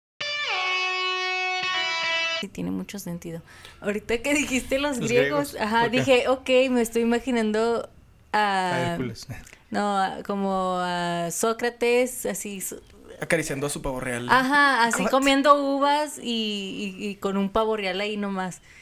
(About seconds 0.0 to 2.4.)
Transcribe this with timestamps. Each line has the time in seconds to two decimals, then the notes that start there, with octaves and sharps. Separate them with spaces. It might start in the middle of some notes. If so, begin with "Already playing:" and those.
0.22 D5
0.52 F#4
1.63 F#4
1.74 E4
2.04 E4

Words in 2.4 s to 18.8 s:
y tiene mucho sentido. Ahorita que dijiste los, Los griegos, griegos, ajá, dije, ok, me estoy imaginando A. No, a- como a Sócrates, así... so- Acariciando a su pavo real. Ajá, así What? comiendo uvas y, y- y con un pavo real ahí nomás.